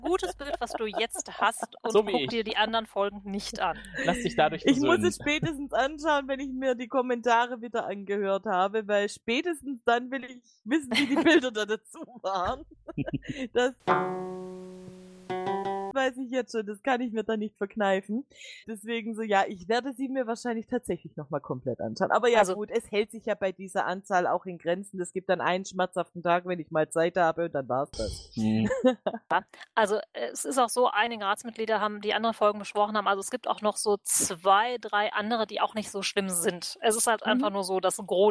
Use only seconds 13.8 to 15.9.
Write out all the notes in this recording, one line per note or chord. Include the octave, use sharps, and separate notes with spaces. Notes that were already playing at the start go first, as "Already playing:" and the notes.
D#2 D3 F3 F#3
F#3
G3
G3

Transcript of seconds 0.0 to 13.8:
gutes Bild, was du jetzt hast, und so guck ich. dir die anderen Folgen nicht an. Lass dich dadurch Ich muss es spätestens anschauen, wenn ich mir die Kommentare wieder angehört habe, weil spätestens dann will ich wissen, wie die Bilder da dazu waren. das